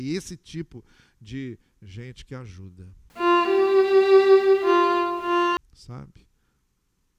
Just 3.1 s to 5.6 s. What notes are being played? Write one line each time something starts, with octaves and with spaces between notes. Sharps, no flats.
F4
G4
F4
F4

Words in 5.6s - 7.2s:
sabe?